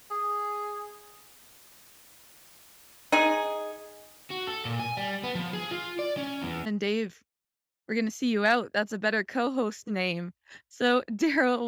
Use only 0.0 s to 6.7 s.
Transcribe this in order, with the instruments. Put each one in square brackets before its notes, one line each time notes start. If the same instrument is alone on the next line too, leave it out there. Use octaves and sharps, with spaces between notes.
[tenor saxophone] G#4
[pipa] D#4 G#4
[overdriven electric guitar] F#4
A4
A#2
G#5
G3
B3
F3
G#4
F4
D5
C#4
E2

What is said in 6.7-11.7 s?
and Dave, we're gonna see you out. That's a better co-host name. So, Darryl,